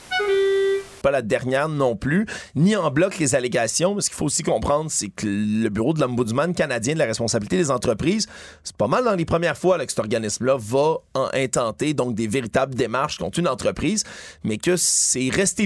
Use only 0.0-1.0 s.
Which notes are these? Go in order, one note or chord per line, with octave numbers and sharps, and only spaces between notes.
F#5
G#4
G4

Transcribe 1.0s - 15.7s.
pas la dernière non plus, ni en bloc les allégations, mais ce qu'il faut aussi comprendre, c'est que le bureau de l'Ombudsman canadien de la responsabilité des entreprises, c'est pas mal dans les premières fois que cet organisme-là va en intenter donc des véritables démarches contre une entreprise, mais que c'est resté